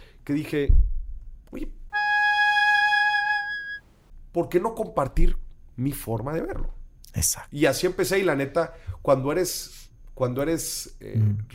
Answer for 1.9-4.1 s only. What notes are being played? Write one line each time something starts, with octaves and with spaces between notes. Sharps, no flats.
G#5 G#6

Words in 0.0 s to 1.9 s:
que dije, oye,